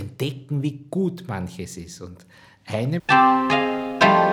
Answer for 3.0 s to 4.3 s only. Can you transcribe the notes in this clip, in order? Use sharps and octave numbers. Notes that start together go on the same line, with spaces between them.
C4 G4 A5
G#4 D#5 F5
F3 G3 A3 D#4 E4 C5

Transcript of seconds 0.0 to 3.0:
entdecken, wie gut manches ist. Und eine